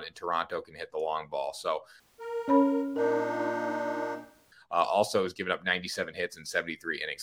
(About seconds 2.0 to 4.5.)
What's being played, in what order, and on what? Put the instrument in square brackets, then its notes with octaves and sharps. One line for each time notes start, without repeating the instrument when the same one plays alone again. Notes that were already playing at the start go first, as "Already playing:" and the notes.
[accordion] A#4
[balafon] C#4 C#5 B5
[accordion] A#2 D4 D#4 [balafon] A#4